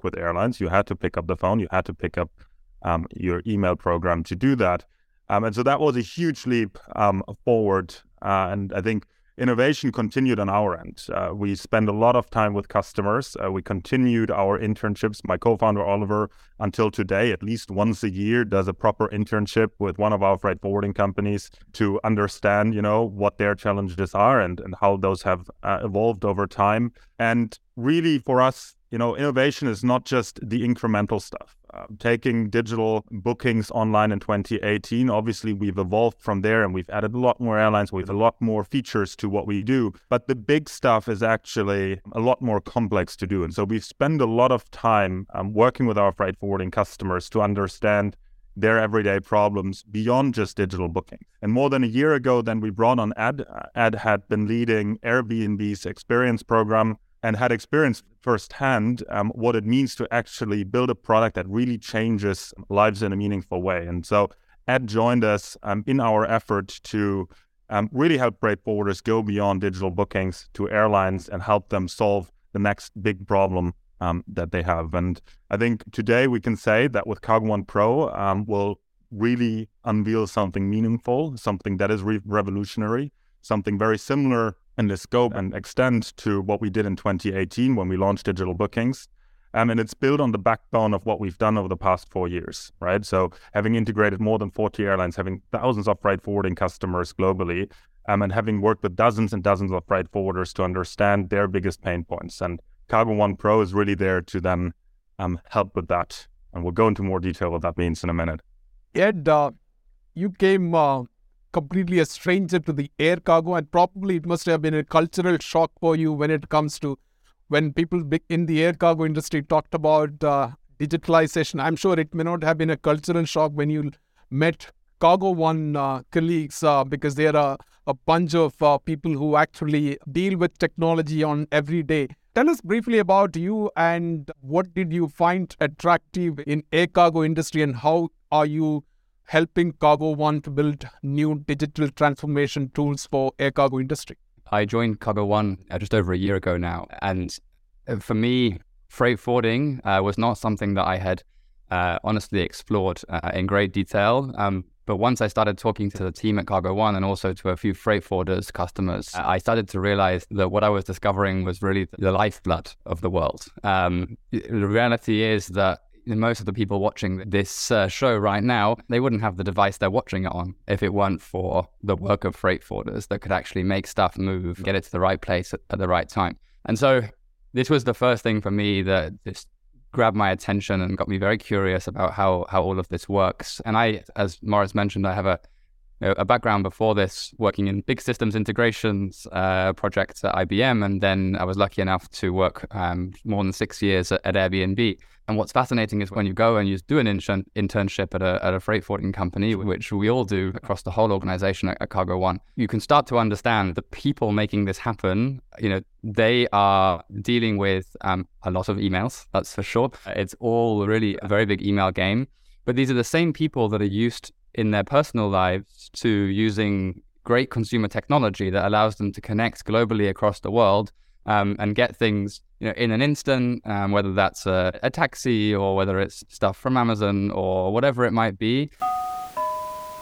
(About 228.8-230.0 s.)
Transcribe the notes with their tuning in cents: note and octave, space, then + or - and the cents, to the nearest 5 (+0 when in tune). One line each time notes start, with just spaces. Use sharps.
F#5 +0 D#6 +0
D#5 +0 B5 +20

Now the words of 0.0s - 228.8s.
with airlines. You had to pick up the phone, you had to pick up um, your email program to do that. Um, and so that was a huge leap um, forward. and I think innovation continued on our end. Uh, we spent a lot of time with customers. Uh, we continued our internships. My co-founder Oliver, until today, at least once a year, does a proper internship with one of our freight forwarding companies to understand, you know, what their challenges are and and how those have uh, evolved over time. And really, for us, you know, innovation is not just the incremental stuff. Uh, taking digital bookings online in 2018, obviously we've evolved from there and we've added a lot more airlines, we have a lot more features to what we do. But the big stuff is actually a lot more complex to do. And so we've spent a lot of time um, working with our freight forwarding customers to understand their everyday problems beyond just digital booking. And more than a year ago, then we brought on Ed. Uh, Ed had been leading Airbnb's experience program and had experienced firsthand um, what it means to actually build a product that really changes lives in a meaningful way. And so Ed joined us um, in our effort to um, really help freight forwarders go beyond digital bookings to airlines and help them solve the next big problem um, that they have. And I think today we can say that with Cargo One Pro, um, we'll really unveil something meaningful, something that is re- revolutionary, something very similar in the scope and extent to what we did in 2018 when we launched digital bookings. Um, and it's built on the backbone of what we've done over the past four years, right? So having integrated more than 40 airlines, having thousands of freight forwarding customers globally, um, and having worked with dozens and dozens of freight forwarders to understand their biggest pain points. And Cargo One Pro is really there to then um, help with that. And we'll go into more detail what that means in a minute. Ed, uh, you came uh, completely a stranger to the air cargo, and probably it must have been a cultural shock for you when it comes to when people in the air cargo industry talked about uh, digitalization. I'm sure it may not have been a cultural shock when you met Cargo One uh, colleagues uh, because they are a, a bunch of uh, people who actually deal with technology on every day. Tell us briefly about you and what did you find attractive in air cargo industry and how are you helping Cargo One to build new digital transformation tools for air cargo industry? I joined Cargo One uh, just over a year ago now, and uh, for me, freight forwarding uh, was not something that I had uh, honestly explored uh, in great detail. Um, but once I started talking to the team at Cargo One and also to a few freight forwarders, customers, I started to realize that what I was discovering was really the lifeblood of the world. Um, the reality is that most of the people watching this uh, show right now, they wouldn't have the device they're watching it on if it weren't for the work of freight forwarders that could actually make stuff move, get it to the right place at, at the right time. And so this was the first thing for me that just grabbed my attention and got me very curious about how how all of this works. And I, as Morris mentioned, I have a a background before this working in big systems integrations uh, projects at IBM, and then I was lucky enough to work um, more than six years at, at, Airbnb. And what's fascinating is when you go and you do an intern- internship at a, at a freight forwarding company, which we all do across the whole organization at, at Cargo One, you can start to understand the people making this happen. You know, they are dealing with um, a lot of emails, that's for sure. It's all really a very big email game. But these are the same people that are used in their personal lives to using great consumer technology that allows them to connect globally across the world um, and get things you know in an instant, um, whether that's a, a, taxi or whether it's stuff from Amazon or whatever it might be.